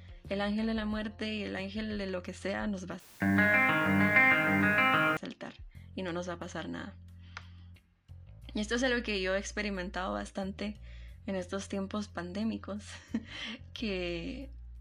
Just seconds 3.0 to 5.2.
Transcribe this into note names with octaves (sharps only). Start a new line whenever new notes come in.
G2
G#3
C4
D#3
G2
G#3
C4
D#3
G2
G#3
C4
D#3